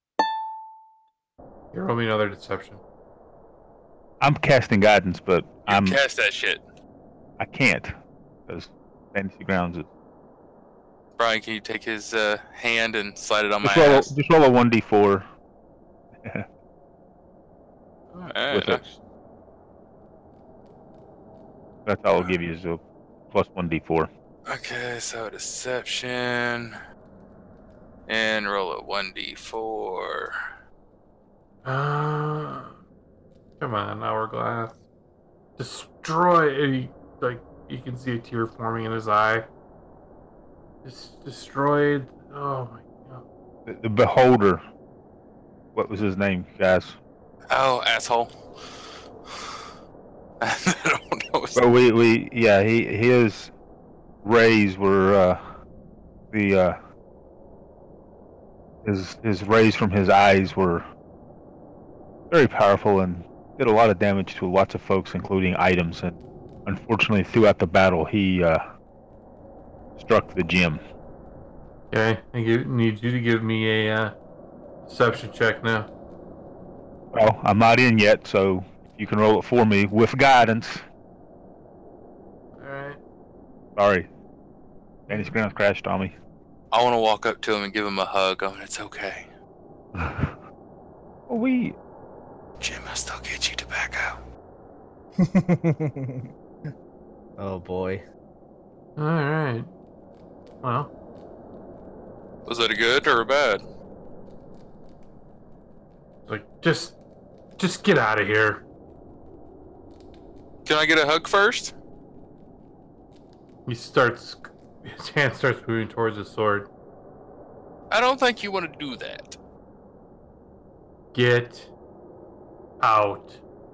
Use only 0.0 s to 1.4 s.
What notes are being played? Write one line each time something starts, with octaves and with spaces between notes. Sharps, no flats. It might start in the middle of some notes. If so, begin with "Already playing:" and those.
A5